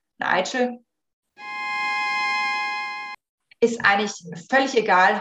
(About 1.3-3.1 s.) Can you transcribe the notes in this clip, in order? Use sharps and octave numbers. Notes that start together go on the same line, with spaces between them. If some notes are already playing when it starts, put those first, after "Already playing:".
G#5 C6